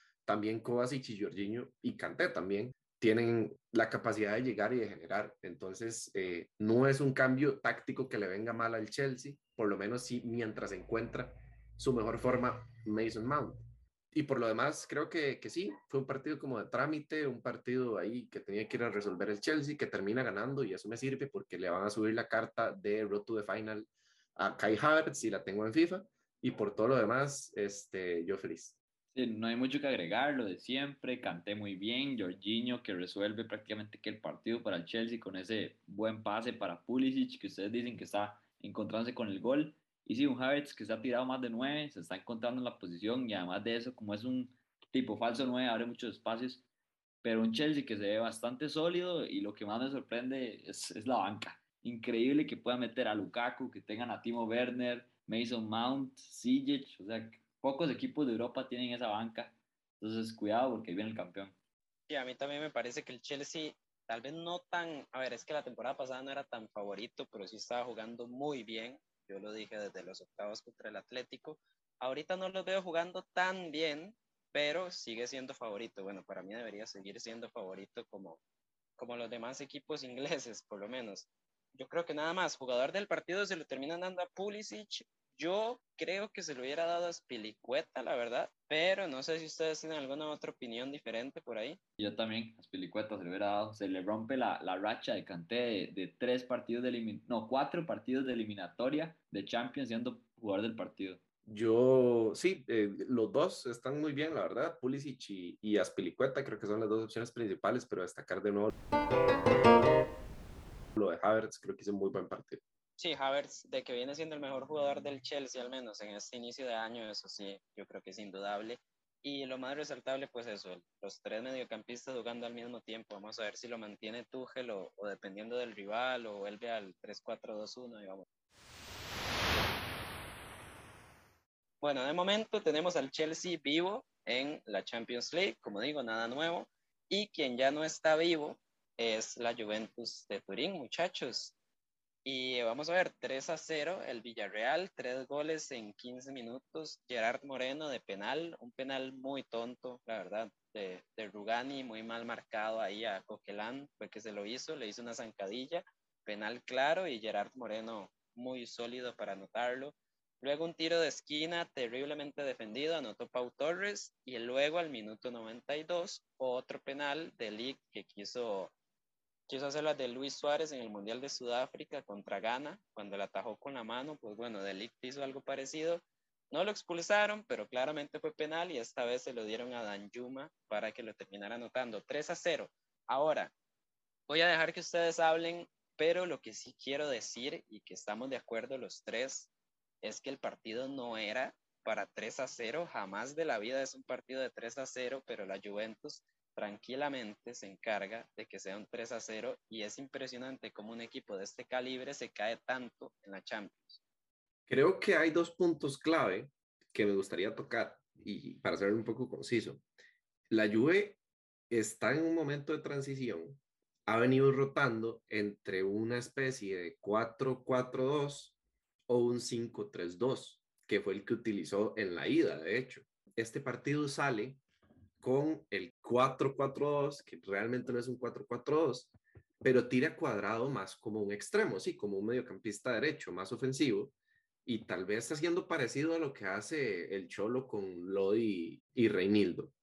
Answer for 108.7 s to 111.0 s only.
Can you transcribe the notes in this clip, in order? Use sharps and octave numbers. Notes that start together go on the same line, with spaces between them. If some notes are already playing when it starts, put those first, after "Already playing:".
E2 D4
C3 E3
E2 C#4
C3 E3 C4
F2 A#3
C3 D#3